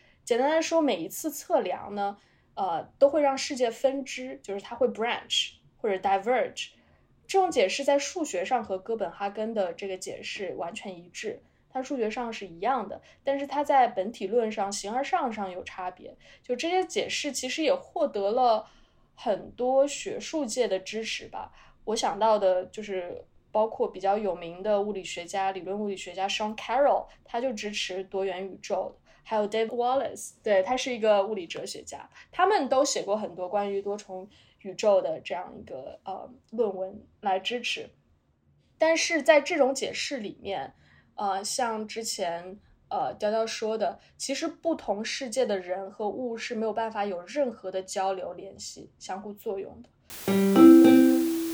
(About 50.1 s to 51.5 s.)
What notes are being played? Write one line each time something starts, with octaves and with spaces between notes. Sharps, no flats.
G3
C4 E4
C4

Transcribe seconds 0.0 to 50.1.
简单来说，每一次测量呢，呃，都会让世界分支，就是它会 branch 或者 diverge。这种解释在数学上和哥本哈根的这个解释完全一致，它数学上是一样的，但是它在本体论上、形而上上有差别。就这些解释其实也获得了很多学术界的支持吧。我想到的就是包括比较有名的物理学家、理论物理学家 Sean Carroll，他就支持多元宇宙还有 Dave Wallace，对他是一个物理哲学家，他们都写过很多关于多重。宇宙的这样一个呃论文来支持，但是在这种解释里面，呃，像之前呃雕雕说的，其实不同世界的人和物是没有办法有任何的交流联系、相互作用的。